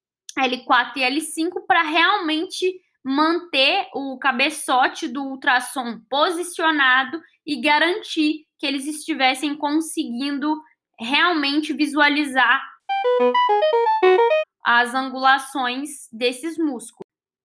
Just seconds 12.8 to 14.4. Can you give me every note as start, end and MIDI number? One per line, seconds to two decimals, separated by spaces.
12.89 13.04 79
13.04 13.19 71
13.20 13.29 59
13.34 13.47 83
13.49 13.58 68
13.61 13.69 75
13.73 13.82 70
13.86 13.97 81
14.03 14.17 66
14.18 14.27 70
14.30 14.41 75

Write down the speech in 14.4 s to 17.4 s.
as angulações desses músculos.